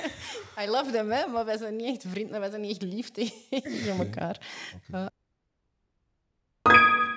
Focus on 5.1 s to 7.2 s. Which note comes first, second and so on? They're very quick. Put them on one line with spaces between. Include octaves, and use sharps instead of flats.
D#6 G#6 D7